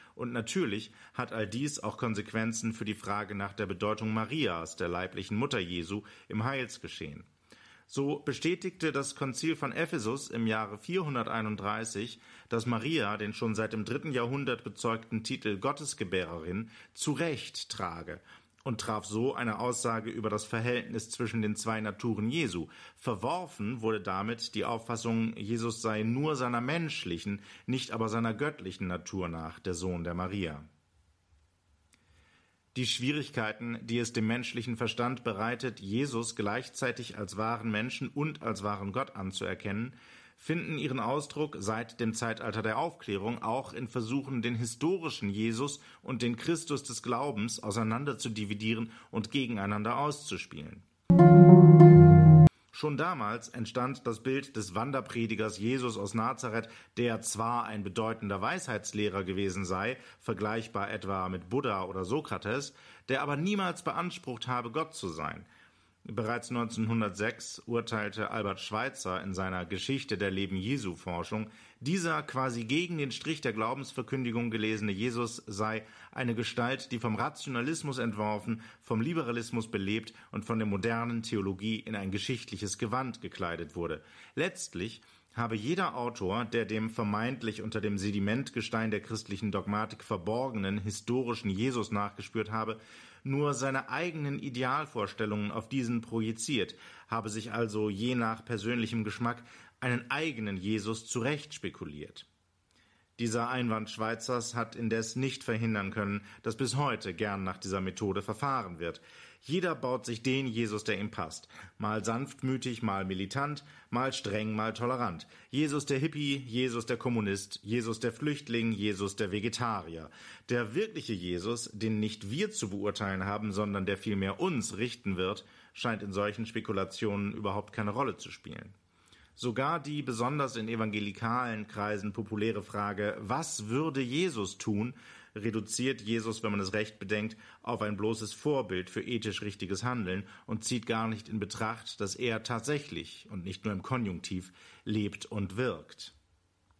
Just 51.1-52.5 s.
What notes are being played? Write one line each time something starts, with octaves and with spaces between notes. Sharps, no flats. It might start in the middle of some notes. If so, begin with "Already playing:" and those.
Already playing: F3 C#4
D#3 F4
F#3
F#3
D#3
D#3 F4
F#2
F#2
D#3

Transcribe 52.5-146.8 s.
Schon damals entstand das Bild des Wanderpredigers Jesus aus Nazareth, der zwar ein bedeutender Weisheitslehrer gewesen sei, vergleichbar etwa mit Buddha oder Sokrates, der aber niemals beansprucht habe, Gott zu sein. Bereits 1906 urteilte Albert Schweitzer in seiner Geschichte der Leben Jesu Forschung, dieser quasi gegen den Strich der Glaubensverkündigung gelesene Jesus sei eine Gestalt, die vom Rationalismus entworfen, vom Liberalismus belebt und von der modernen Theologie in ein geschichtliches Gewand gekleidet wurde. Letztlich habe jeder Autor, der dem vermeintlich unter dem Sedimentgestein der christlichen Dogmatik verborgenen historischen Jesus nachgespürt habe, nur seine eigenen Idealvorstellungen auf diesen projiziert, habe sich also je nach persönlichem Geschmack einen eigenen Jesus zurecht spekuliert. Dieser Einwand Schweizers hat indes nicht verhindern können, dass bis heute gern nach dieser Methode verfahren wird. Jeder baut sich den Jesus, der ihm passt. Mal sanftmütig, mal militant, mal streng, mal tolerant. Jesus der Hippie, Jesus der Kommunist, Jesus der Flüchtling, Jesus der Vegetarier. Der wirkliche Jesus, den nicht wir zu beurteilen haben, sondern der vielmehr uns richten wird, scheint in solchen Spekulationen überhaupt keine Rolle zu spielen. Sogar die besonders in evangelikalen Kreisen populäre Frage, was würde Jesus tun, reduziert Jesus, wenn man es recht bedenkt, auf ein bloßes Vorbild für ethisch richtiges Handeln und zieht gar nicht in Betracht, dass er tatsächlich und nicht nur im Konjunktiv lebt und wirkt.